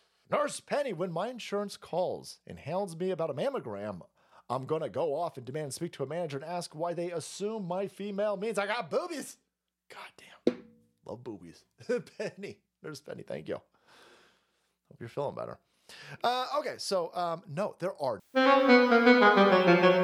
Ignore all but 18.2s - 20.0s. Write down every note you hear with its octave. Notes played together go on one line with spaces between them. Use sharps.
C4
C#4
B3
A#3
B3
G#3
G3
F#3
F3
F#3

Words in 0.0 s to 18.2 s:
Nurse Penny, when my insurance calls and hounds me about a mammogram, I'm going to go off and demand to speak to a manager and ask why they assume my female means I got boobies. God damn. Love boobies. Penny. Nurse Penny, thank you. Hope you're feeling better. Uh, okay, so um, no, there are